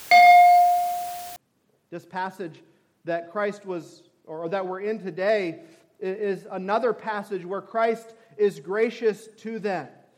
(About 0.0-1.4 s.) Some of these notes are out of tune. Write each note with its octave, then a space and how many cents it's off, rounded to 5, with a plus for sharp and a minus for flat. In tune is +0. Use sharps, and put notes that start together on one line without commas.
F5 +25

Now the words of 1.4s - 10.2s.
This passage that Christ was, or that we're in today, is another passage where Christ is gracious to them.